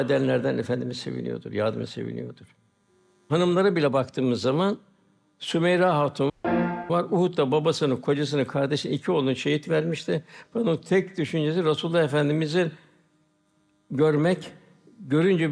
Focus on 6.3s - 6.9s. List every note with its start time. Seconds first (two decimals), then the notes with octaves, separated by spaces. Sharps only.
6.44 F3 A#3 F4